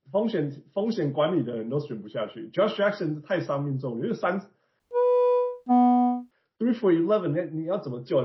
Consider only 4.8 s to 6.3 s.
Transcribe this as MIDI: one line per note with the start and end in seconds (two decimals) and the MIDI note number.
4.94 5.55 71
5.69 6.18 59